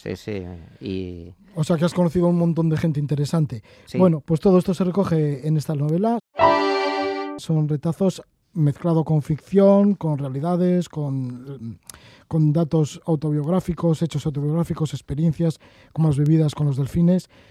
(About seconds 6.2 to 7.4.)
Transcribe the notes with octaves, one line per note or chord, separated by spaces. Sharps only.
D4 G4 E5 A#5 B5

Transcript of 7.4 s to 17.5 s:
Son retazos mezclado con ficción, con realidades, con, con datos autobiográficos, hechos autobiográficos, experiencias como las vividas con los delfines.